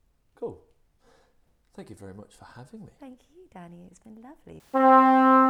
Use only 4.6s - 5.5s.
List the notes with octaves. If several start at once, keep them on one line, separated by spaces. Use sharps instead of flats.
C4